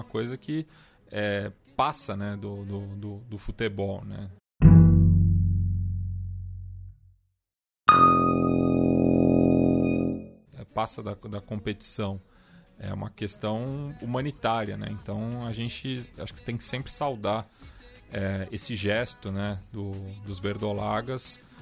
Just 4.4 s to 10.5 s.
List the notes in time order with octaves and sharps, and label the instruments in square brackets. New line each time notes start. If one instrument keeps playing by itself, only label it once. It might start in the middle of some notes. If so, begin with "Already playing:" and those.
[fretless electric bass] F#1 E3
[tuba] F1 [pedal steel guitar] D#6